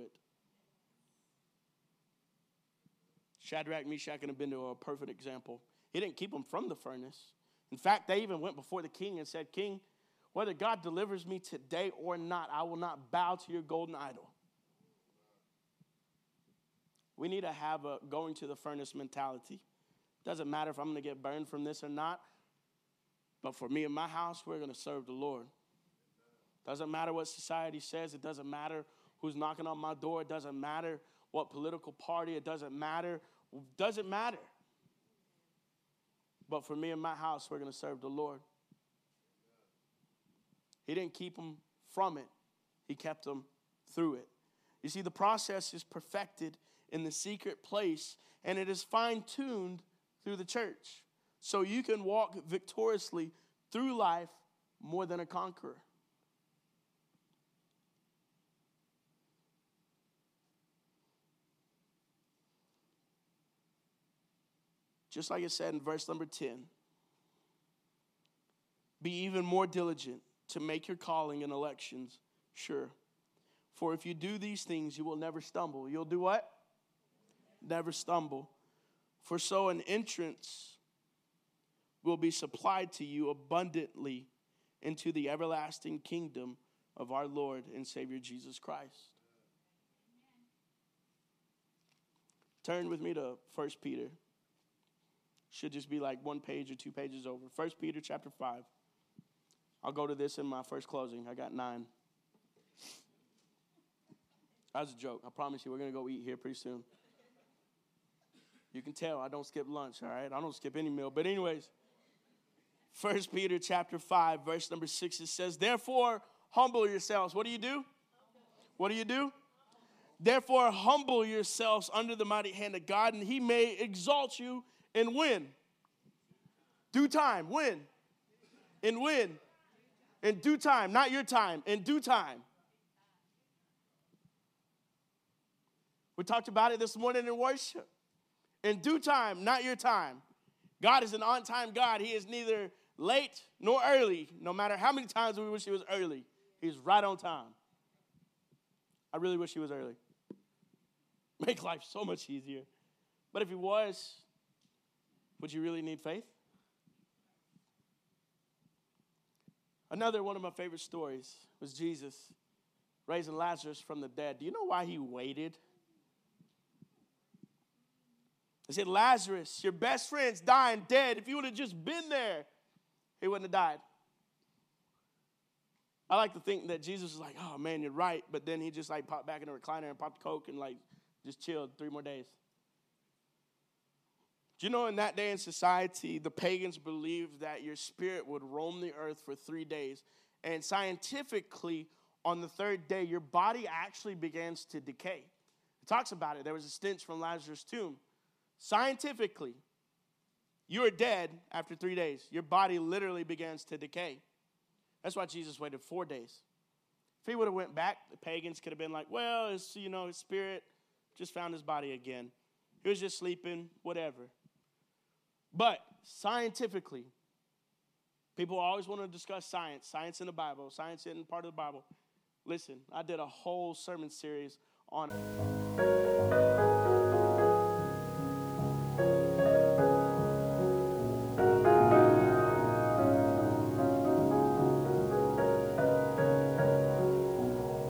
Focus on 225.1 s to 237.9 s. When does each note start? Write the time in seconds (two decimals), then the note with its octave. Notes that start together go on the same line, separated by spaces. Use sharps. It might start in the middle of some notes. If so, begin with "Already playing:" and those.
Already playing: G#1 G#2 B4
225.38 G#1
225.78 F#3 A#4 C#5
226.05 A#4 C#5
226.18 G#1
226.31 B4 D#5
226.58 G#2 G#4 B4
226.85 F#4 A#4
226.98 G#1
227.12 F4 G#4
227.38 F3 G#4 B4
227.78 C#2
228.18 C#3
228.58 C#2
228.98 F3 A#4 C#5
229.38 C#2 C#5
229.46 D#5
229.53 A#4 C#5
229.78 C#3 G#4 B4
230.18 C#2
230.58 F#3
230.98 A#1
231.38 G#2 F#4 A#4
231.65 F4 G#4
231.78 A#1
231.91 D#4 F#4
232.18 F#3
232.58 A#1
232.98 G#2 C#4 F4
233.38 A#1 D#4
233.78 F#3 C#4 F4
234.05 D#4 F#4
234.18 C#2
234.31 F4 G#4
234.57 C#3 D#4 F#4
234.84 F#4 A#4
234.98 C#2
235.11 G#4 B4
235.38 F#3 A#4 C#5
235.78 C#2 B4 D#5
236.18 C#3 A#4 C#5
236.58 C#2 A#4 C#5
236.98 F#3
237.38 B1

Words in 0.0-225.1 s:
it. Shadrach, Meshach, and Abednego are a perfect example. He didn't keep them from the furnace. In fact, they even went before the king and said, King, whether God delivers me today or not, I will not bow to your golden idol. We need to have a going to the furnace mentality. Doesn't matter if I'm going to get burned from this or not, but for me and my house, we're going to serve the Lord. Doesn't matter what society says, it doesn't matter who's knocking on my door, it doesn't matter what political party, it doesn't matter. Doesn't matter. But for me and my house, we're going to serve the Lord. He didn't keep them from it, He kept them through it. You see, the process is perfected in the secret place, and it is fine tuned through the church. So you can walk victoriously through life more than a conqueror. Just like it said in verse number 10 be even more diligent to make your calling and elections sure. For if you do these things, you will never stumble. You'll do what? Never stumble. For so an entrance will be supplied to you abundantly into the everlasting kingdom of our Lord and Savior Jesus Christ. Turn with me to 1 Peter. Should just be like one page or two pages over. First Peter chapter 5. I'll go to this in my first closing. I got nine. That was a joke. I promise you, we're going to go eat here pretty soon. You can tell I don't skip lunch, all right? I don't skip any meal. But, anyways, First Peter chapter 5, verse number 6, it says, Therefore, humble yourselves. What do you do? What do you do? Therefore, humble yourselves under the mighty hand of God, and he may exalt you and win. Due time, win. And win. In due time, not your time, in due time. We talked about it this morning in worship. In due time, not your time. God is an on time God. He is neither late nor early, no matter how many times we wish He was early. He's right on time. I really wish He was early. Make life so much easier. But if He was, would you really need faith? Another one of my favorite stories was Jesus raising Lazarus from the dead. Do you know why he waited? He said, Lazarus, your best friend's dying dead. If you would have just been there, he wouldn't have died. I like to think that Jesus was like, oh man, you're right. But then he just like popped back in the recliner and popped Coke and like just chilled three more days. Do you know in that day in society, the pagans believed that your spirit would roam the earth for three days. And scientifically, on the third day, your body actually begins to decay. It talks about it. There was a stench from Lazarus' tomb. Scientifically, you are dead after three days. Your body literally begins to decay. That's why Jesus waited four days. If he would have went back, the pagans could have been like, well, it's, you know, his spirit just found his body again. He was just sleeping, whatever. But scientifically, people always want to discuss science, science in the Bible, science in part of the Bible. Listen, I did a whole sermon series on